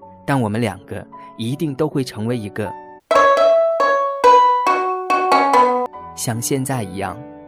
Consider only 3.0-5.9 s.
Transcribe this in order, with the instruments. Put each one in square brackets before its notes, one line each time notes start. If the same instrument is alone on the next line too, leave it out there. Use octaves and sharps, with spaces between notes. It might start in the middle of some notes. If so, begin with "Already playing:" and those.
[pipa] E5
C#5
E5
C#5
B4
F#4
F#4
C#4
B3